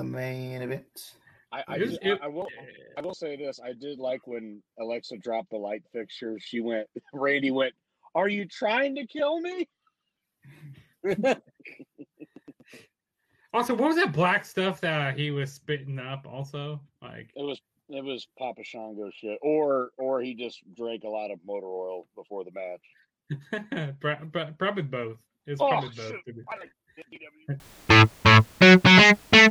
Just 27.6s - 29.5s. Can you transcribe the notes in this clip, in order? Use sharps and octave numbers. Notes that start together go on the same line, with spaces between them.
A2
A2
F#3
F#3
G#3
A3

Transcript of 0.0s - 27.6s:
main event? I, I, It did- I, I will I will say this. I did like when Alexa dropped the light fixture. She went, Randy went, Are you trying to kill me? Also, what was that black stuff that he was spitting up? Also, like It was it was Papa Shango shit. Or or he just drank a lot of motor oil before the match. pro- pro- probably both. It's Oh, probably both. to I like